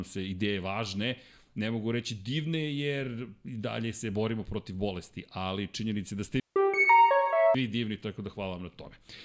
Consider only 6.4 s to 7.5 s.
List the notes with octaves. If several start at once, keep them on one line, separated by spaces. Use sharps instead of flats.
G4
C#7
A#5
C#5
E5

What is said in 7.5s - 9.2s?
vi divni, tako da hvala vam na tome.